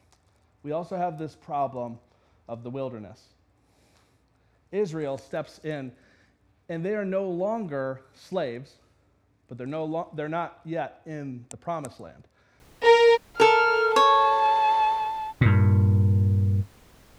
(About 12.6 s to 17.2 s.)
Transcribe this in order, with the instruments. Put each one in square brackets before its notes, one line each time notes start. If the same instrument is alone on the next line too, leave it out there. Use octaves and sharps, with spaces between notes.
[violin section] A#4
[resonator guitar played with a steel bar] A4 A#4 [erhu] F6
[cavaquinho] C#5 [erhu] A5
[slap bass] G2 A#2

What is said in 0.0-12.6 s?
we also have this problem of the wilderness. Israel steps in, and they are no longer slaves, but they're, no lo- they're not yet in the promised land.